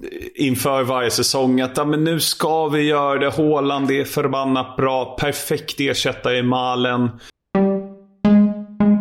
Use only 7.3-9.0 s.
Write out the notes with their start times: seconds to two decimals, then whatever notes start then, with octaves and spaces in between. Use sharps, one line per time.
7.55 G3
8.25 G#3
8.80 G#3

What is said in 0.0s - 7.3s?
inför varje säsong att ja, men nu ska vi göra det. Haaland är förbannat bra. Perfekt ersättare i Malen